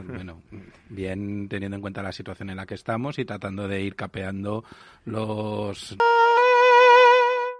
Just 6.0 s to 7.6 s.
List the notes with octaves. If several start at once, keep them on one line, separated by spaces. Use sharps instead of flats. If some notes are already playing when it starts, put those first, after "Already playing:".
Already playing: A#4
B4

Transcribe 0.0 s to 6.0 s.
bueno, bien teniendo en cuenta la situación en la que estamos y tratando de ir capeando los,